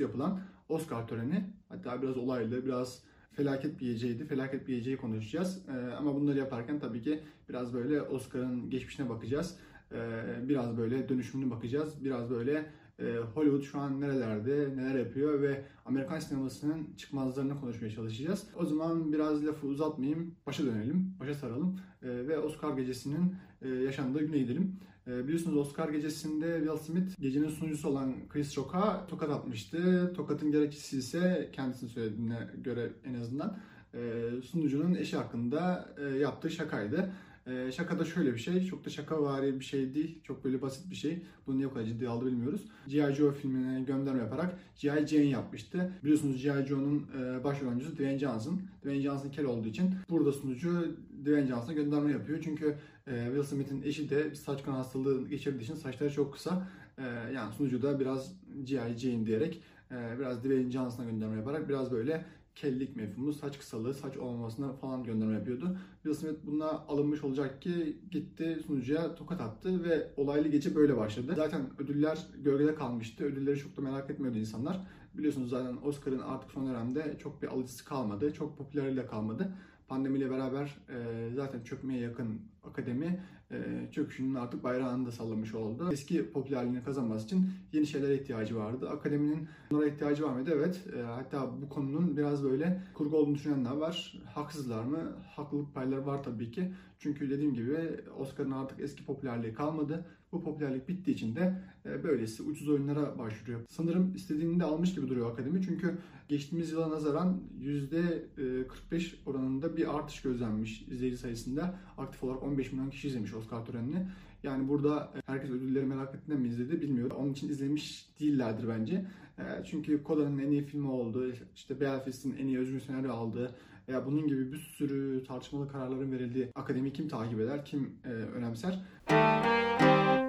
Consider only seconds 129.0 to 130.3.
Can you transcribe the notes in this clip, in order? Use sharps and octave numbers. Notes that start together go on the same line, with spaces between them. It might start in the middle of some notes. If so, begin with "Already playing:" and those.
D#3 G3 A3
G2 A#3
D#3 G3 C4